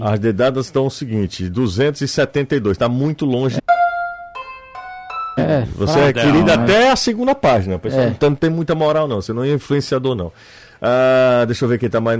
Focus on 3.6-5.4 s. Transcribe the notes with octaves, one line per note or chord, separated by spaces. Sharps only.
F5
C5
F#5
E6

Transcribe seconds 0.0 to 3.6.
As dedadas estão o seguinte: 272, está muito longe.